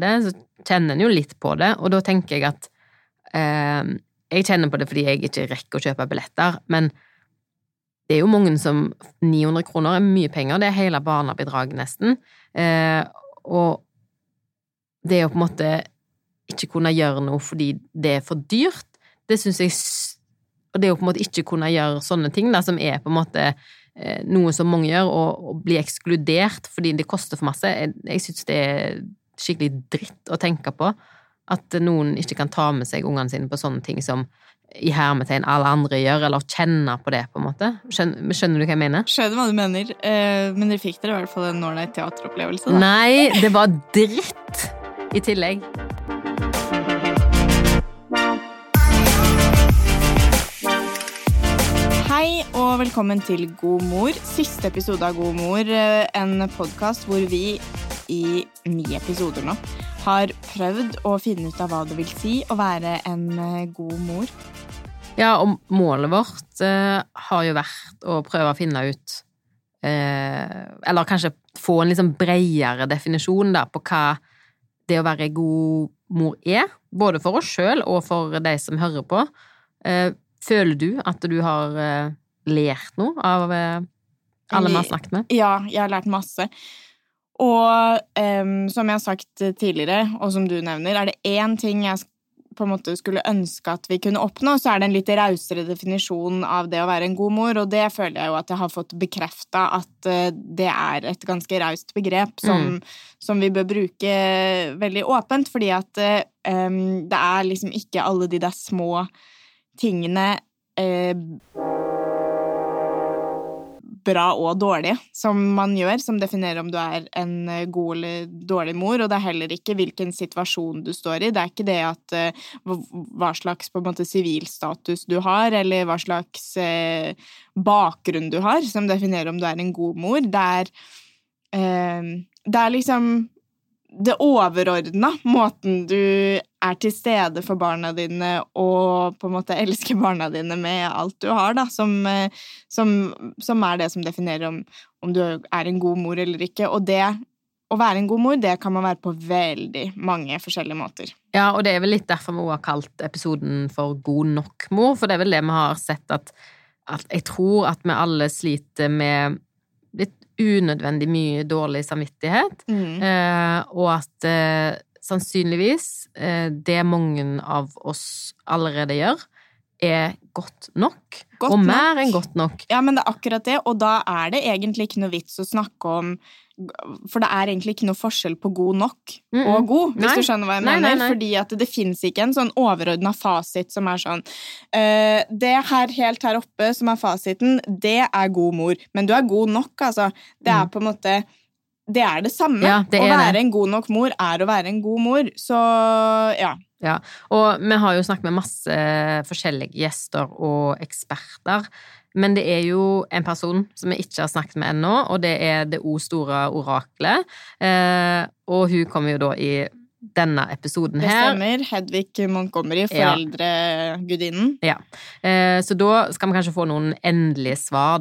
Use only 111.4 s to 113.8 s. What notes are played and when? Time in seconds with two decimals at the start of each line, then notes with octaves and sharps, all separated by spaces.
111.57 D#3 E3 C#4 D#4 G4 C5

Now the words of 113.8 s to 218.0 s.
bra og dårlige som man gjør, som definerer om du er en eh, god eller dårlig mor, og det er heller ikke hvilken situasjon du står i. Det er ikke det at eh, hva- slags på en måte sivilstatus du har, eller hva slags bakgrunn du har, som definerer om du er en god mor. Det er, det er liksom det overordna, måten du er til stede for barna dine og på en måte elsker barna dine med alt du har, da, som, eh, som, som er det som definerer om, om du er en god mor eller ikke. Og det å være en god mor, det kan man være på veldig mange forskjellige måter. Ja, og det er vel litt derfor vi har kalt episoden for God nok mor, for det er vel det vi har sett at, at jeg tror at vi alle sliter med unødvendig mye dårlig samvittighet, Mm. eh, og at eh, sannsynligvis eh, det mange av oss allerede gjør, er godt nok, Godt og nok. mer enn godt nok. Ja, men det er akkurat det, og da er det egentlig ikke noe vits å snakke om For det er egentlig ikke noe forskjell på god nok Mm, mm. og god, hvis Nei. du skjønner hva jeg Nei, mener. nei, nei. Fordi at det fins ikke en sånn overordna fasit som er sånn uh, Det her helt her oppe som er fasiten, det er god mor. Men du er god nok, altså. Det er Mm. på en måte Det er det samme. Ja, det å være det. en god nok mor er å være en god mor. Så ja. Og vi har jo snakket med masse forskjellige gjester og eksperter Men det er jo en person som vi ikke har snakket med ennå, og det er det O store oraklet. Eh, og hun kommer jo da i denne episoden Det her. stemmer. Hedvig Montgomery, Ja. foreldregudinnen. Ja. Eh, så da skal vi kanskje få noen endelige svar